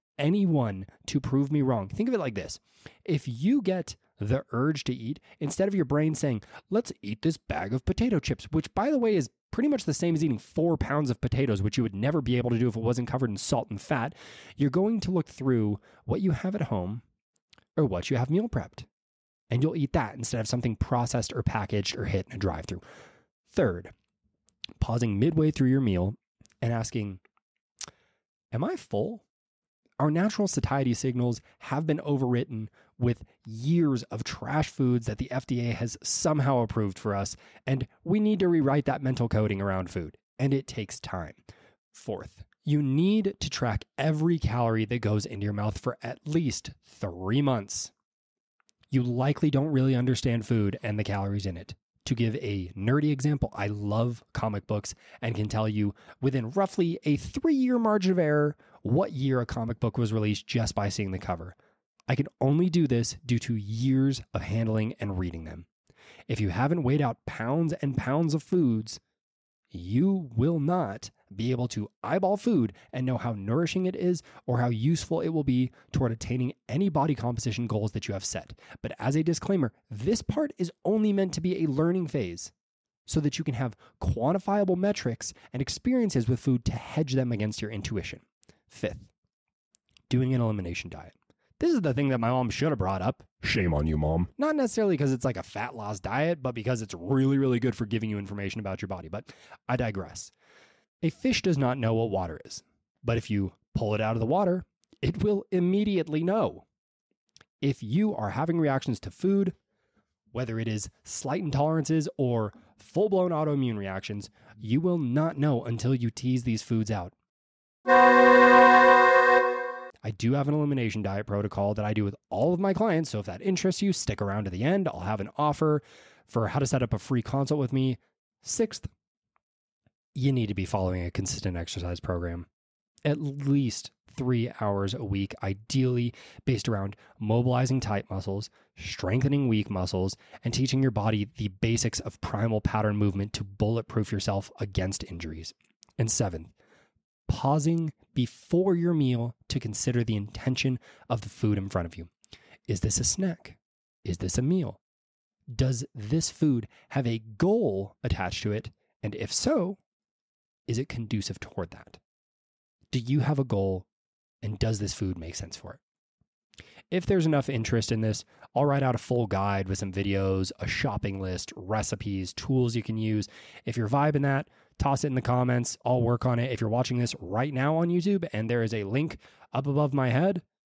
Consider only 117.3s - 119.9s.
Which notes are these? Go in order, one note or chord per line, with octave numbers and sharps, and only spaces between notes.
B3 F#4 C5